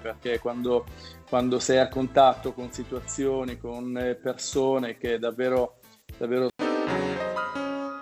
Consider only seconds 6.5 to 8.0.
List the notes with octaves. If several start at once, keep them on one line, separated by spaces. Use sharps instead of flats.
B3 C4 D4 D#4 G4 A4
E2 C#3 F#3
C5 D#5
B5 D#6 F6
C#4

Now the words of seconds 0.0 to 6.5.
perché quando, quando sei a contatto con situazioni, con eh, persone che davvero, davvero